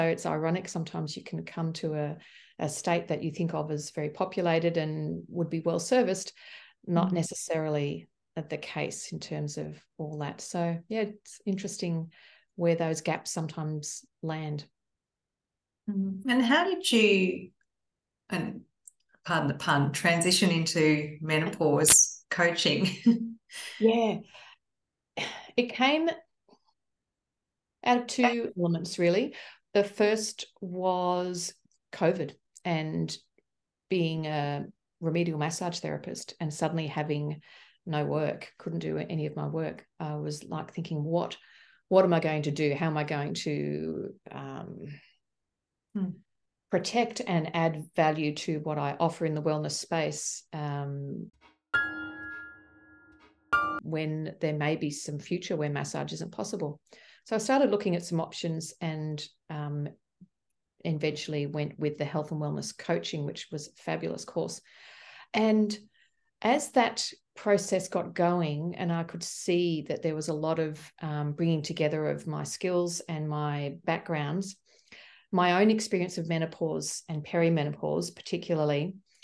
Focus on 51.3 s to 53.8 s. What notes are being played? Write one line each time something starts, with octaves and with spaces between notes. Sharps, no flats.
F6 G#6
D6 F6